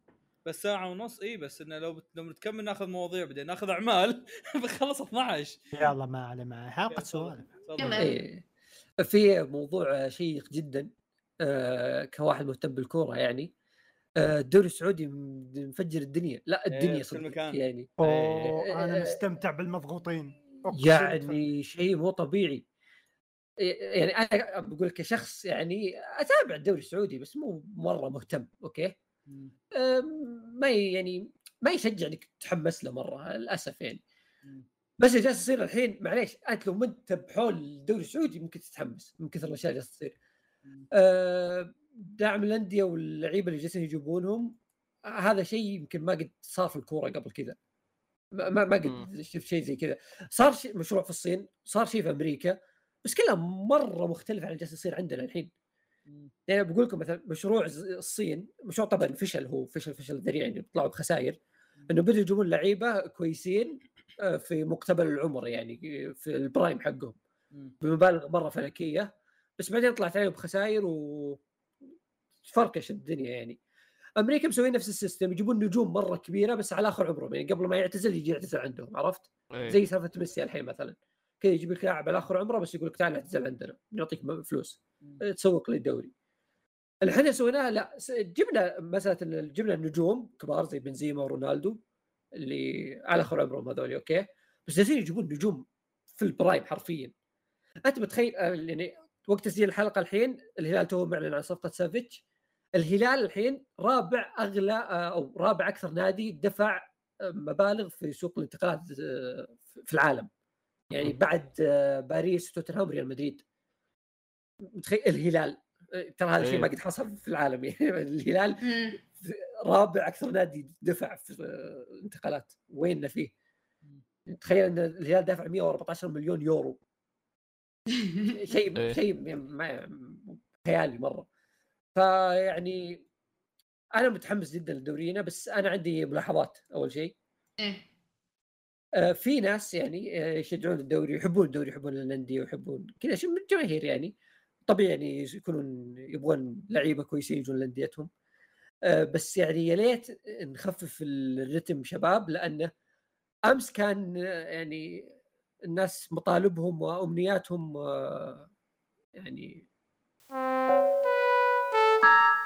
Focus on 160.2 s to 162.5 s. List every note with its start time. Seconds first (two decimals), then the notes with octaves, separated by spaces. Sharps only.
160.32 C4
160.68 C#5 F#5
161.06 B4
161.73 A4
162.03 A#5 D6 E6 G#6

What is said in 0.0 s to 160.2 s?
بس ساعة ونص إي بس إنه لو بت... لو بنتكمل ناخذ مواضيع بعدين ناخذ أعمال بنخلص 12 يلا ما عليه ما عليه. حلقه سوالف. إيه. في موضوع شيق جدا آه كواحد مهتم بالكورة يعني آه الدوري السعودي مفجر الدنيا لا إيه، الدنيا في صدق. يعني أوه أنا إيه. مستمتع بالمضغوطين يعني شيء مو طبيعي يعني أنا بقول لك كشخص يعني أتابع الدوري السعودي بس مو مرة مهتم أوكي؟ ما يعني ما يشجع إنك تتحمس له مرة للأسف يعني. بس اللي جالس يصير الحين معليش أنت لو ما انت بحول الدوري السعودي ممكن تتحمس من كثر الأشياء اللي جالسة تصير. دعم الأندية واللعيبة اللي جالسين يجيبونهم هذا شيء يمكن ما قد صار في الكورة قبل كذا. ما ما قد. شفت شيء زي كذا. صار شيء مشروع في الصين صار شيء في أمريكا. بس كلها مرة مختلف عن اللي جالس يصير عندنا الحين. يعني بقول لكم مثلا مشروع الصين مشروع طبعا فشل هو فشل فشل ذريع يعني طلعوا بخسائر إنه بدوا يجيبون لعيبة كويسين آه، في مقتبل العمر يعني في ال prime حقهم. بمبالغ مرة فلكية بس بعدين طلعت عليهم بخسائر و تفركش الدنيا يعني أمريكا مسويين نفس ال system يجيبون نجوم مرة كبيرة بس على آخر عمرهم يعني قبل ما يعتزل يجي يعتزل عندهم عرفت؟ إيه. زي سالفة ميسي الحين مثلا كذا يجيب لك لاعب على آخر عمره بس يقول لك تعال اعتزل عندنا نعطيك فلوس. مم. تسوق للدوري الحين سويناها لا جبنا مساله جبنا النجوم كبار زي بنزيما ورونالدو اللي على آخر عمرهم هذول أوكي؟ بس جالسين يجيبون نجوم في ال prime حرفيا. أنت متخيل آه، يعني وقت تسجيل الحلقة الحين الهلال تو معلن عن صفقة سافيتش. الهلال الحين رابع أغلى آه، أو رابع أكثر نادي دفع مبالغ في سوق الانتقالات في العالم. يعني بعد آه، باريس وتوتنهام وريال مدريد. متخيل الهلال. آه، ترى هذا الشيء إيه. ما قد حصل في العالم. يعني الهلال. رابع أكثر نادي دفع في آه، انتقالات. ويننا فيه؟ تخيل إن الهلال دافع 114 مليون يورو. شيء إيه. شيء ما خيالي مرة. فيعني أنا متحمس جدا لدورينا بس أنا عندي ملاحظات أول شيء. إيه. آه، في ناس يعني آه، يشجعون الدوري يحبون الدوري يحبون الأندية ويحبون كذا شيء من الجماهير يعني. طبيعي يعني يكونون يبغون لعيبة كويسين يجون لأنديتهم. آه، بس يعني يا ليت نخفف الرتم شباب لأنه أمس كان آه، يعني الناس مطالبهم وأمنياتهم آه، يعني